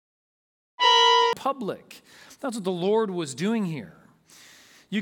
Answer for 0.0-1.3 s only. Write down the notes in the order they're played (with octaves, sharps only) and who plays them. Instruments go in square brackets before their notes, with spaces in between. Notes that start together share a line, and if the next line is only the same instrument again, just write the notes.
[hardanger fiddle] A#4 [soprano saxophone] B5